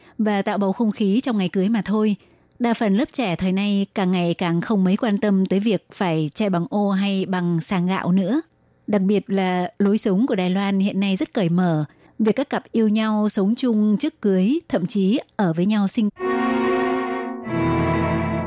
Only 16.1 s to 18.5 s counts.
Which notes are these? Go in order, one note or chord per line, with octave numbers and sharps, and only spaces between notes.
A#3 C4 F4 F#4
F2 B2 D#3 E3 A3 E4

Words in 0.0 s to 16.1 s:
và tạo bầu không khí trong ngày cưới mà thôi. Đa phần lớp trẻ thời nay càng ngày càng không mấy quan tâm tới việc phải che bằng ô hay bằng sàng gạo nữa. Đặc biệt là lối sống của Đài Loan hiện nay rất cởi mở. Việc các cặp yêu nhau sống chung trước cưới, thậm chí ở với nhau sinh